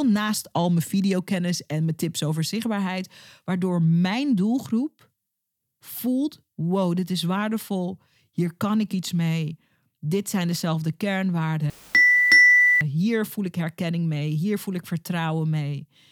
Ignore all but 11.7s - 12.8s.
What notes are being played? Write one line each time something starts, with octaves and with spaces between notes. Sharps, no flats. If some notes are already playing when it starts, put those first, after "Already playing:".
B6
B6